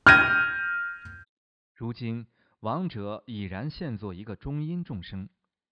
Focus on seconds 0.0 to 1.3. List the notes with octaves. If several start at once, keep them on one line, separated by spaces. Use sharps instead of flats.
F6 G6 G#6 A#6 D#7